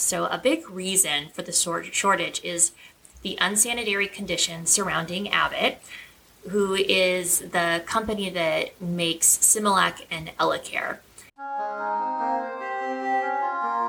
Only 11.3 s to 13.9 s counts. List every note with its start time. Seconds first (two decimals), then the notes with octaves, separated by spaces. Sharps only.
11.37 C#4
11.58 G#3
11.79 D#4
11.99 C4
12.19 A#3
12.39 C5
12.60 G4
12.81 C4
13.01 G4
13.21 C#4
13.41 F4
13.62 A#3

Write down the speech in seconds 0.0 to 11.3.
So a big reason for the shortage is the unsanitary conditions surrounding Abbott, who is the company that makes Similac and Elecare.